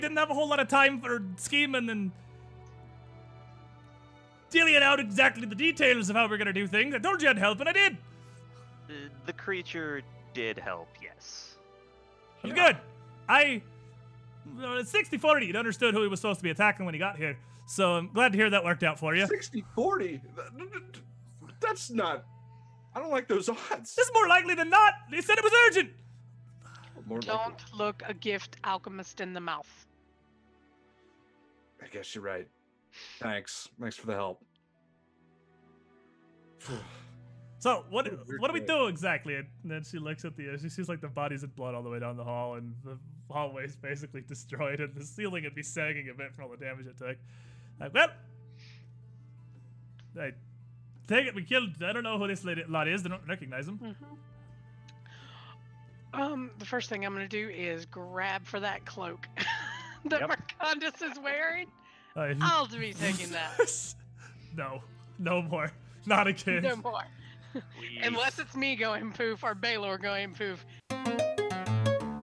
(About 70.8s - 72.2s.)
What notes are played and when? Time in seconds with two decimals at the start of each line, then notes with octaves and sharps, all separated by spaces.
70.90 C4
71.05 A#3
71.19 D#5
71.38 G#4
71.50 F#3
71.66 A2
71.86 C#5
72.00 D2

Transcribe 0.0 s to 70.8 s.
Didn't have a whole lot of time for scheming and dealing out exactly the details of how we're gonna do things. I told you I'd help, and I did. Uh, The creature did help, yes. It was good. I, uh, 60-40, you'd understood who he was supposed to be attacking when he got here. So I'm glad to hear that worked out for you. 60 40. That's not. I don't like those odds. This is more likely than not. They said it was urgent. More Don't look a gift alchemist in the mouth. I guess you're right. Thanks. Thanks for the help. So what what do we do exactly? And then she looks at the she sees like the bodies and blood all the way down the hall, and the hallway's basically destroyed, and the ceiling would be sagging a bit from all the damage it took. Like, well, I take it we killed. I don't know who this lady, lot is. They don't recognize him. Mm-hmm. Um, the first thing I'm gonna do is grab for that cloak that Yep. Mercandus is wearing. Uh, I'll be taking that. no, no more, not again. No more. Please. Unless it's me going poof or Baylor going poof.